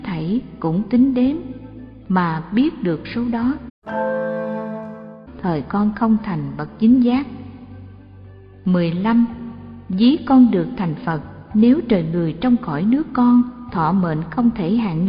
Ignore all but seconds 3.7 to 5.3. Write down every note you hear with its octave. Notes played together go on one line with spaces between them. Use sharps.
E3 A3 C4 E5 A5 G6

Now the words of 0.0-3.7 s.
thảy cũng tính đếm mà biết được số đó,